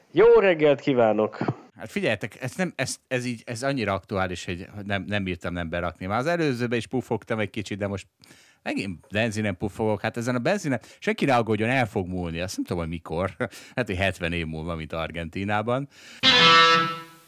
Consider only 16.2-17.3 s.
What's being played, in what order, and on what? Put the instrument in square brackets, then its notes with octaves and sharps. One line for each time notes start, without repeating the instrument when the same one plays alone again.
[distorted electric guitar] C4
B3
E3